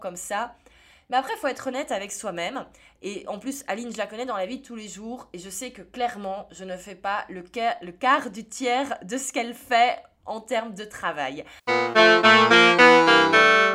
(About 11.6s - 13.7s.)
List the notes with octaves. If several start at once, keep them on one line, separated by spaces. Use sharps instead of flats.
A#2 B3
F3 A3
A#2 A3
F3 A#3
E3 B3
G2 A#3
G3 A3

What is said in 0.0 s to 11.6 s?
comme ça. Mais après, faut être honnête avec soi-même. Et en plus, Aline, je la connais dans la vie de tous les jours. Et je sais que clairement, je ne fais pas le, le quart du tiers de ce qu'elle fait en termes de travail.